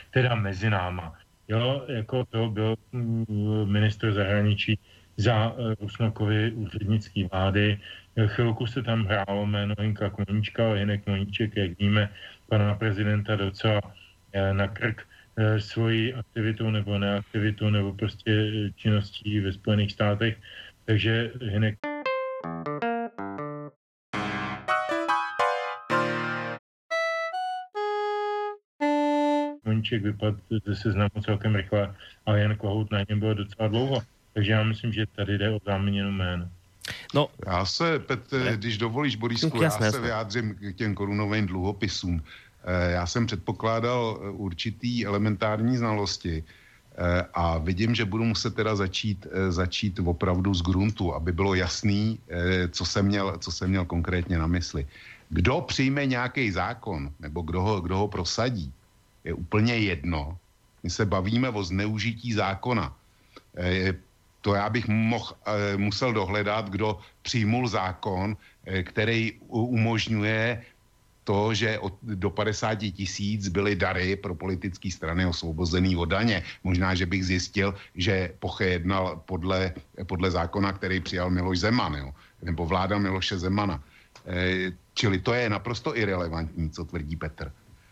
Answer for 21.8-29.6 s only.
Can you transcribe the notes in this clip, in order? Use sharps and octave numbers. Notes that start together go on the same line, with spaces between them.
D4
C5
E2
D3
A#3
G2
D3
C2 G#2
D#5 F#5 C#6 D#6 E6 F#6
E4 D5
G#5 B5 C#6 D#6 G6
B4 D5 F5 F#5 G#5 C6
A#2 D#3 C5 D5 C6 F6
E5
F#5
G#4
D4